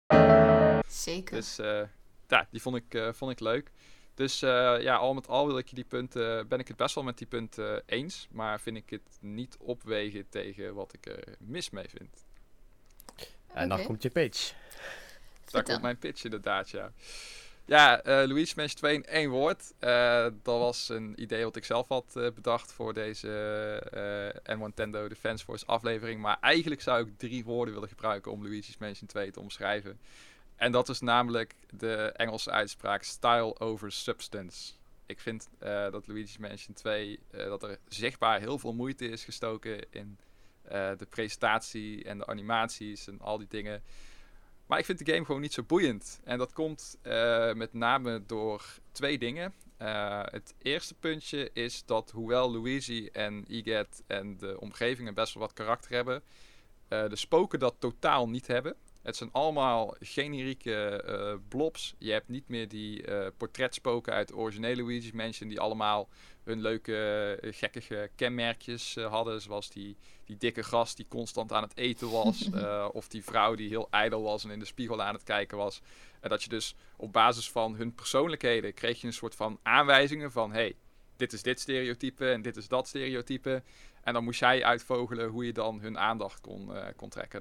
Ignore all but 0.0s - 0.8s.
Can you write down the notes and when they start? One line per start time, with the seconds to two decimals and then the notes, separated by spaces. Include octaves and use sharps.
0.10 E2 D#3 A3 C#4 D#5
0.29 E5
0.49 E5
0.61 D#5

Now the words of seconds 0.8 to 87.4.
Zeker. Dus ja, die vond ik, vond ik leuk. Dus ja, al met al wil ik je die punten, ben ik het best wel met die punten eens. Maar vind ik het niet opwegen tegen wat ik er mis mee vind. En dan komt je pitch. Daar komt mijn pitch inderdaad, ja. Ja, uh, Mansion 2 in één woord. Uh, dat was een idee wat ik zelf had uh, bedacht voor deze uh, Nintendo Defense Force aflevering. Maar eigenlijk zou ik drie woorden willen gebruiken om Luigi's Mansion 2 te omschrijven. En dat is namelijk de Engelse uitspraak style over substance. Ik vind dat Luigi's Mansion 2, dat er zichtbaar heel veel moeite is gestoken in de presentatie en de animaties en al die dingen. Maar ik vind de game gewoon niet zo boeiend. En dat komt met name door twee dingen. Het eerste puntje is dat hoewel Luigi en Iget en de omgevingen best wel wat karakter hebben, de spoken dat totaal niet hebben. Het zijn allemaal generieke uh, blobs. Je hebt niet meer die uh, portretspoken uit de originele Luigi's Mansion... die allemaal hun leuke, uh, gekkige kenmerkjes hadden. Zoals die, die dikke gast die constant aan het eten was. of die vrouw die heel ijdel was en in de spiegel aan het kijken was. En dat je dus op basis van hun persoonlijkheden... kreeg je een soort van aanwijzingen van... hey, dit is dit stereotype en dit is dat stereotype. En dan moest jij uitvogelen hoe je dan hun aandacht kon, uh, kon trekken.